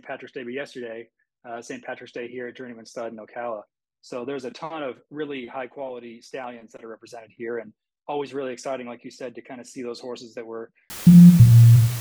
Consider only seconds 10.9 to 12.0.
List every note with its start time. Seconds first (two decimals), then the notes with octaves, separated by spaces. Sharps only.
11.07 F3
11.40 A#2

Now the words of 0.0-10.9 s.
Patrick's Day yesterday, uh, St. Patrick's Day here at Journeyman Stud in Ocala. So there's a ton of really high quality stallions that are represented here, and always really exciting, like you said, to kind of see those horses that were